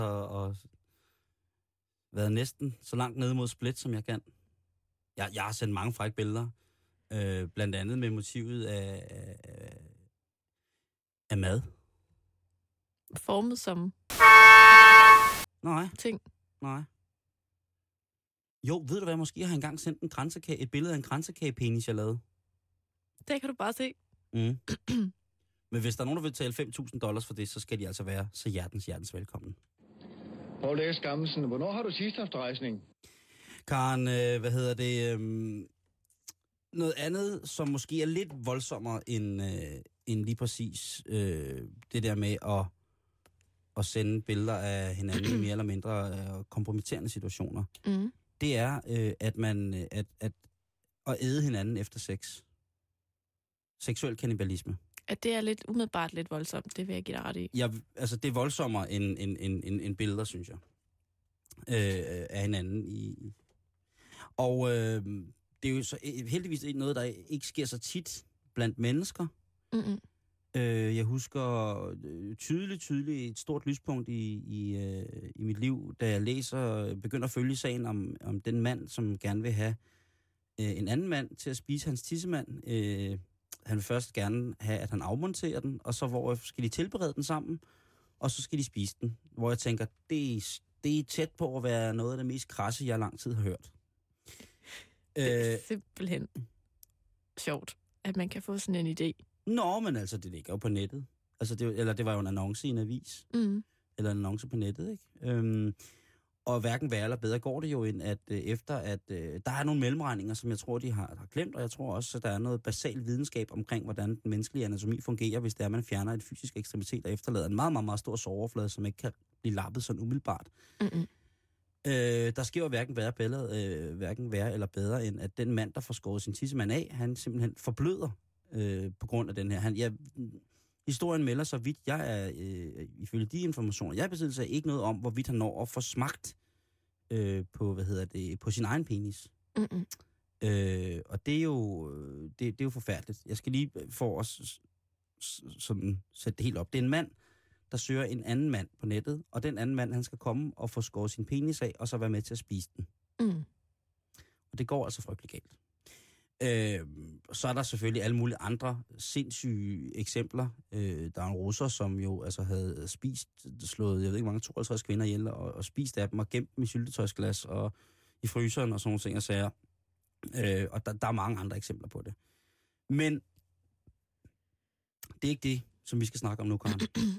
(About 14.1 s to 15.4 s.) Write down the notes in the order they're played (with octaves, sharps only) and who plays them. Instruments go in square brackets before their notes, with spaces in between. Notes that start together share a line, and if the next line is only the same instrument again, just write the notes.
[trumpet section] D#4 A4 C#6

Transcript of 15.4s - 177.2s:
Nej, ting. nej. Jo, ved du hvad, måske har jeg engang sendt en kransekage, et billede af en kransekagepenis, jeg lavede. Det kan du bare se. Mm. Men hvis der er nogen, der vil betale 5.000 dollars for det, så skal de altså være så hjertens, hjertens velkommen. Poul Erik Skammelsen, hvornår har du sidst haft rejsning? Karen, øh, hvad hedder det? Øh, noget andet, som måske er lidt voldsommere end, øh, end lige præcis øh, det der med at, at sende billeder af hinanden i mere eller mindre øh, kompromitterende situationer, Mm. det er, øh, at man øh, at, at, at æde hinanden efter sex. Seksuel kannibalisme. At det er lidt umiddelbart lidt voldsomt, det vil jeg give dig ret i. Jeg, altså, det er voldsommere end, end, end, end, end billeder, synes jeg, øh, af hinanden. I, og øh, det er jo så øh, heldigvis noget, der ikke sker så tit blandt mennesker. Mm-mm. Øh, jeg husker øh, tydeligt, tydeligt et stort lyspunkt i, i, øh, i mit liv, da jeg læser, begynder at følge sagen om, om den mand, som gerne vil have øh, en anden mand til at spise hans tissemand. Øh, han vil først gerne have, at han afmonterer den, og så hvor skal de tilberede den sammen, og så skal de spise den. Hvor jeg tænker, det er, det er tæt på at være noget af det mest krasse, jeg lang tid har hørt. Det er Øh, simpelthen sjovt, at man kan få sådan en idé. Nå, men altså, det ligger jo på nettet. Altså, det, eller det var jo en annonce i en avis. Mm. eller en annonce på nettet, ikke? Øhm, og hverken værre eller bedre går det jo, end at øh, efter at øh, der er nogle mellemregninger, som jeg tror, de har, har glemt, og jeg tror også, at der er noget basal videnskab omkring, hvordan den menneskelige anatomi fungerer, hvis det er, at man fjerner et fysisk ekstremitet og efterlader en meget, meget, meget stor såroverflade, som ikke kan blive lappet sådan umiddelbart. Mm-mm. Øh, der sker jo hverken værre, bedre, øh, hverken værre eller bedre, end at den mand, der får skåret sin tissemand af, han simpelthen forbløder øh, på grund af den her. Han, jeg, historien melder så vidt, jeg er, øh, ifølge de informationer, jeg besidder ikke noget om, hvorvidt han når at få smagt øh, på, hvad hedder det, på sin egen penis. Mm-mm. Øh, og det er, jo, øh, det, det er jo forfærdeligt. Jeg skal lige for os s- s- sådan sætte det helt op. Det er en mand, der søger en anden mand på nettet, og den anden mand, han skal komme og få skåret sin penis af, og så være med til at spise den. Mm. Og det går altså frygtelig galt. Øh, så er der selvfølgelig alle mulige andre sindssyge eksempler. Øh, der er en russer, som jo altså havde spist, slået, jeg ved ikke mange, 52 kvinder ihjel, og, og spist af dem og gemt dem i syltetøjsglas og i fryseren og sådan nogle ting og sager. Øh, og der, der er mange andre eksempler på det. Men det er ikke det, som vi skal snakke om nu, Karen.